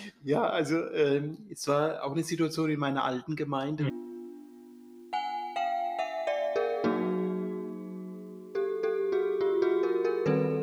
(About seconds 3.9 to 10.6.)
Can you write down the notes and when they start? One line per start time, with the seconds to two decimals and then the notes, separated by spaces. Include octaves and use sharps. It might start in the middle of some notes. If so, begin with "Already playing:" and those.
Already playing: B3 D4 F4
5.13 F#5 G#5
5.56 F5 G5
5.99 E5 F#5
6.27 D5 E5
6.56 G#4 A#4
6.84 F#3 A#3 D#4 F#4 G#4
8.55 G4 A4
8.83 G4 A4
9.12 F#4 G#4
9.41 F4 G4
9.62 F#4 G#4
9.83 G#4 A#4
10.04 G#4 A#4
10.26 D#3 G3 C4 A4 B4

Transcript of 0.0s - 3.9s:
Ja, also ähm, es war auch eine Situation in meiner alten Gemeinde mhm.